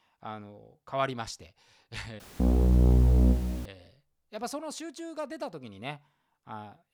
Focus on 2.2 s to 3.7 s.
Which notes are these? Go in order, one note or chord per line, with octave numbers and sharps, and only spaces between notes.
B1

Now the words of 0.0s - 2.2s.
あの変わりまして、